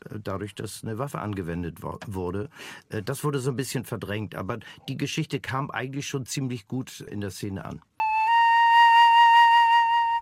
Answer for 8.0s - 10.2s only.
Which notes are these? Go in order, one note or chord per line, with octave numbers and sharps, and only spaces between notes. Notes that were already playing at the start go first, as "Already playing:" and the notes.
Already playing: A5
A#5